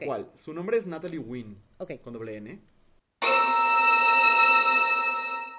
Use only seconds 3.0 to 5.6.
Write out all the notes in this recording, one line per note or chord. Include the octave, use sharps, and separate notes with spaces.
A#5 E6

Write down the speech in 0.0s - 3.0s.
cual. Su nombre es Natalie Wynn. Ok. Con doble N.